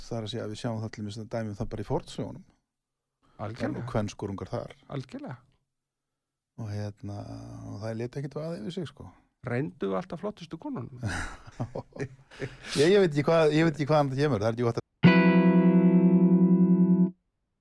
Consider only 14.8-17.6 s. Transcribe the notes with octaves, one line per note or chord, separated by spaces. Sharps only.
F3 F#3 C4 E4 B4